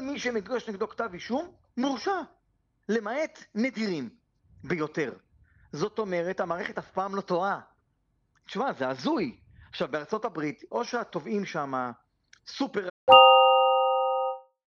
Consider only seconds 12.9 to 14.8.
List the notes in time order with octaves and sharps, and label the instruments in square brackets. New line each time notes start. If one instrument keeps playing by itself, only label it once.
[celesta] C5 G5 A#5 D#6 F7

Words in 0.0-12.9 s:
מי שמגיש נגדו כתב אישום, מורשע. למעט נדירים ביותר. זאת אומרת, המערכת אף פעם לא טועה. תשמע, זה הזוי. עכשיו, בארצות הברית, או שהתובעים שם סופר